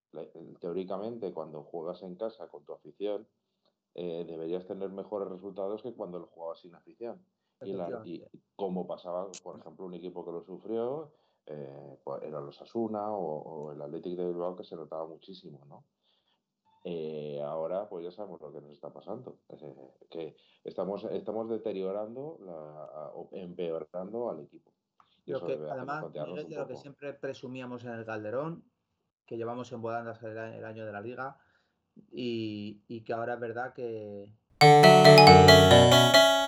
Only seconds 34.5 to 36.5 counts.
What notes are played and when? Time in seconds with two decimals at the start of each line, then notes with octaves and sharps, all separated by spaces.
34.61 D3 F#5
34.83 F#3 E5
35.05 D3 E5
35.18 G#5
35.27 F#2 F#5
35.48 C#4 E5
35.71 B2 D5
35.92 C#4 E5
36.14 C#4 E5